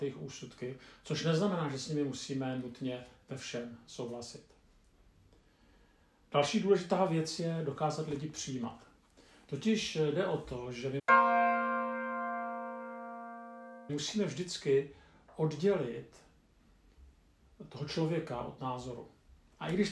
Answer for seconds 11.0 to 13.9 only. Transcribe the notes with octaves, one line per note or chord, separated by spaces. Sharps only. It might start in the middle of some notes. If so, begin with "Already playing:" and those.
A#3 C5 F5